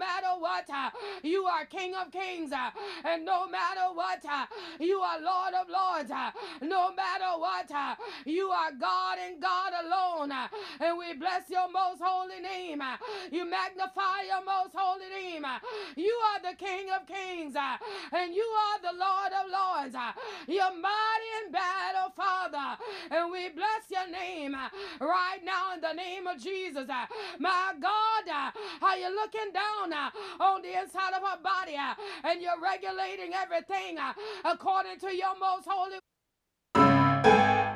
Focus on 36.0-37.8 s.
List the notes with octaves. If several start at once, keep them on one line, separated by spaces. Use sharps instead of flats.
G#1 C#3 B5 E6
G#1 A4 B4 G5 G#5 G#6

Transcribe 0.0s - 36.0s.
matter what, you are King of Kings, and no matter what, you are Lord of Lords, no matter what, you are God and God alone, and we bless your most holy name. You magnify your most holy name. You are the King of Kings, uh, and you are the Lord of Lords. Uh. You're mighty in battle, Father, and we bless your name uh, right now in the name of Jesus. My God, are you looking down on the inside of our body and you're regulating everything according to your most holy